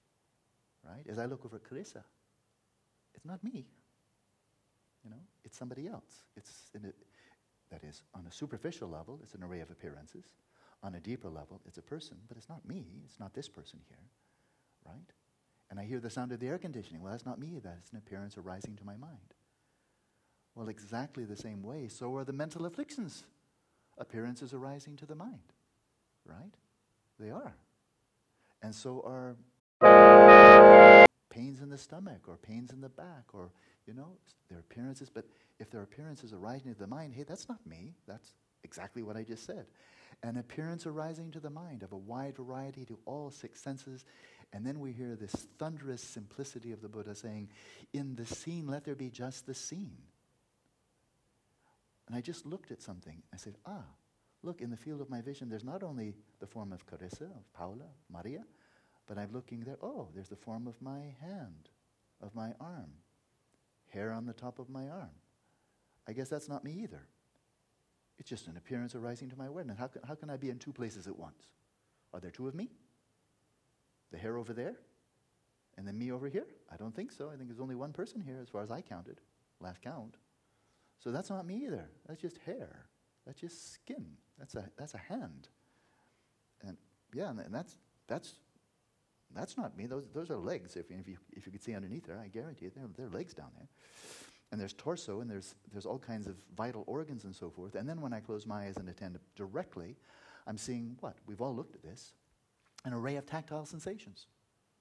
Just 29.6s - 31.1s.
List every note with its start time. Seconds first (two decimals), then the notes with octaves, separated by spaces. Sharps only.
29.81 A#2 F3 G#3 D#5
30.27 D#5
30.72 F5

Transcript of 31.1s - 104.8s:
pains in the stomach or pains in the back or, you know, their appearances. But if their appearances arising to the mind, hey, that's not me. That's exactly what I just said. An appearance arising to the mind of a wide variety to all six senses. And then we hear this thunderous simplicity of the Buddha saying, In the scene, let there be just the scene. And I just looked at something. I said, Ah, look, in the field of my vision, there's not only the form of Carissa, of Paula, Maria, but I'm looking there. Oh, there's the form of my hand, of my arm, hair on the top of my arm. I guess that's not me either. It's just an appearance arising to my awareness. How can, how can I be in two places at once? Are there two of me? The hair over there? And then me over here? I don't think so. I think there's only one person here as far as I counted, last count. So that's not me either. That's just hair. That's just skin. That's a, that's a hand. And yeah, and that's, that's, that's not me. Those, those are legs. If, if, you, if you could see underneath there, I guarantee you, there, are legs down there and there's torso, and there's, there's all kinds of vital organs and so forth. And then when I close my eyes and attend directly, I'm seeing what? We've all looked at this an array of tactile sensations